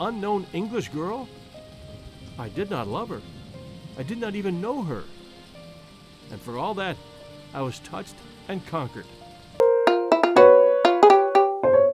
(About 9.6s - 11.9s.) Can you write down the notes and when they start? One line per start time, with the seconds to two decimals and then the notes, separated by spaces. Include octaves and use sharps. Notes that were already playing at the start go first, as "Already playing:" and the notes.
Already playing: A#4 C5
9.87 F4
10.12 E4
10.23 F4
10.36 F#4 B4 C#5
10.85 F4
11.03 G#4
11.10 G4
11.35 G4
11.63 C5
11.73 C#5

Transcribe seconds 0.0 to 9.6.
unknown English girl? I did not love her. I did not even know her. And for all that, I was touched and conquered.